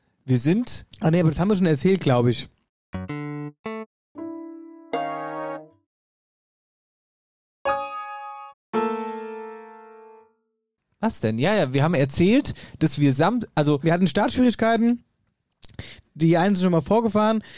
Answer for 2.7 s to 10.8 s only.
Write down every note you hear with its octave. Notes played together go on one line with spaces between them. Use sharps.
F#2
D3
A3
D4 E4
D#3 C#4 D#4 C#5 F5
C#5 G#5 D#6
A3 A#3 A4 E6